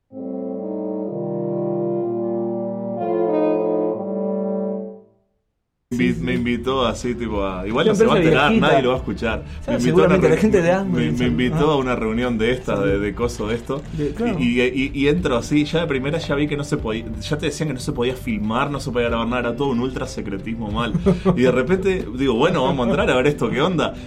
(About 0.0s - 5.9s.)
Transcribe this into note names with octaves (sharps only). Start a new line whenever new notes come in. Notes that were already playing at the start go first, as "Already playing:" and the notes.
A2 G3 C4
D#4
C3 D#3 G3 F4
A#2 G3
A2 F3 F4
D#4
D#4
A2 G3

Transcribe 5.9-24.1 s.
Me, sí, sí. me invitó así, tipo, a. Igual no se va a enterar, viejita. nadie lo va a escuchar. Me invitó a una la gente de me- Me, invitó ah. a una reunión de esta, de, de coso de esto. De- claro. y, y- y- y entro así, ya de primera ya vi que no se podía. Ya te decían que no se podía filmar, no se podía grabar nada, era todo un ultra secretismo mal. Y de repente digo, bueno, vamos a entrar a ver esto, qué onda.